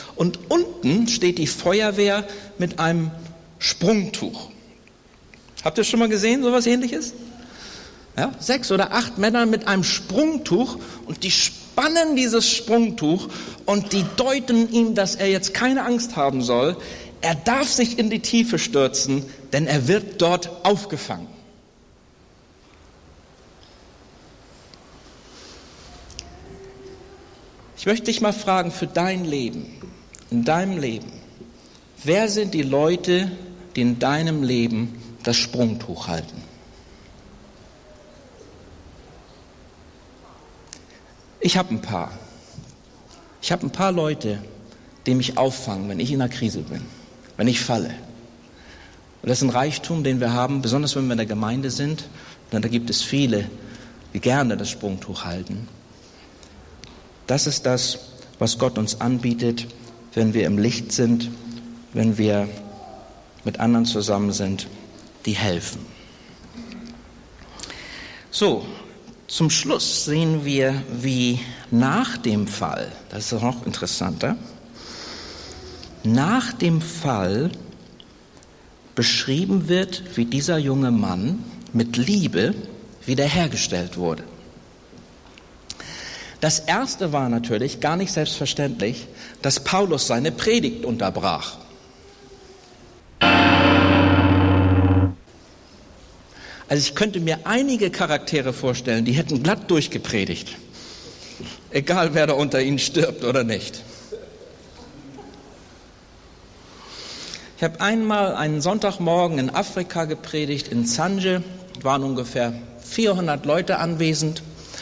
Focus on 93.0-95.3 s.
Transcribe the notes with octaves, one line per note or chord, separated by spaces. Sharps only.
F#2 C4 D4 E4 D5 F5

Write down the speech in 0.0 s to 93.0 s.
und unten steht die Feuerwehr mit einem Sprungtuch. Habt ihr schon mal gesehen, sowas ähnliches? Ja, sechs oder acht Männer mit einem Sprungtuch und die spannen dieses Sprungtuch und die deuten ihm, dass er jetzt keine Angst haben soll. Er darf sich in die Tiefe stürzen, denn er wird dort aufgefangen. Ich möchte dich mal fragen für dein Leben, in deinem Leben, wer sind die Leute, die in deinem Leben das Sprungtuch halten? Ich habe ein paar. Ich habe ein paar Leute, die mich auffangen, wenn ich in einer Krise bin, wenn ich falle. Und das ist ein Reichtum, den wir haben, besonders wenn wir in der Gemeinde sind, denn da gibt es viele, die gerne das Sprungtuch halten. Das ist das, was Gott uns anbietet, wenn wir im Licht sind, wenn wir mit anderen zusammen sind, die helfen. So, zum Schluss sehen wir, wie nach dem Fall, das ist noch interessanter, nach dem Fall beschrieben wird, wie dieser junge Mann mit Liebe wiederhergestellt wurde. Das erste war natürlich gar nicht selbstverständlich, dass Paulus seine Predigt unterbrach.